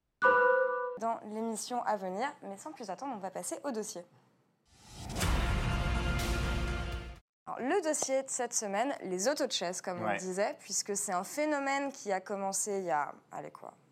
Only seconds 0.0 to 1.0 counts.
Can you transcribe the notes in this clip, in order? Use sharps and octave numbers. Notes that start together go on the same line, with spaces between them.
B4 C5 B5 D6 F#6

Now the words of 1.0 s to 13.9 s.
dans l'émission à venir. Mais sans plus attendre, on va passer au dossier. Alors, le dossier de cette semaine, les auto-chess, comme on Ouais. le disait, puisque c'est un phénomène qui a commencé il y a, allez quoi,